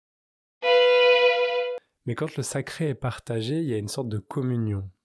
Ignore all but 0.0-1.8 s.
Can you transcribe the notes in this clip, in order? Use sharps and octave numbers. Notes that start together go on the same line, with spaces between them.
B4 F5